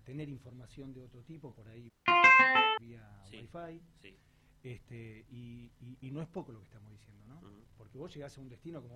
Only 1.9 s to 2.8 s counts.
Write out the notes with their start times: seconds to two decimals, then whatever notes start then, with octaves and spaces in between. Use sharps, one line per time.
2.08 F4
2.24 C5
2.39 C4
2.55 A4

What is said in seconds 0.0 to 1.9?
tener información de otro tipo, por ahí